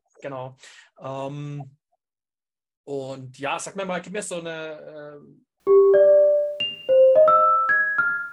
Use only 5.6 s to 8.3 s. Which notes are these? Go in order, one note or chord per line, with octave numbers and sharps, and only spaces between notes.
G4
D5
F7
C5
D#5
E6
G#6
F6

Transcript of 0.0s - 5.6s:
Genau. und ja, sag mir mal, gib mir so eine, äh,